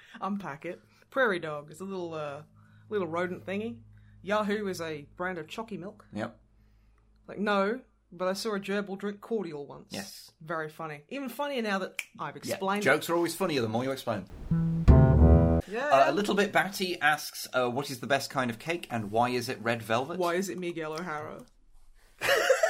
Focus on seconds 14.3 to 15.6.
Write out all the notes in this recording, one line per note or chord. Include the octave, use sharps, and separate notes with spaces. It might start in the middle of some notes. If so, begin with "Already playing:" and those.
E3
D2 A2 C3 D#3 A3
E2